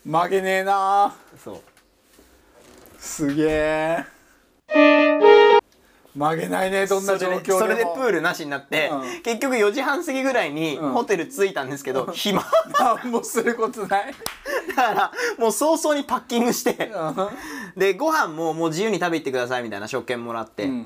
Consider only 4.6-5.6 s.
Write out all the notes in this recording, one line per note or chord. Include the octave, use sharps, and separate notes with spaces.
D4 D#5
G#4 A#4 A#5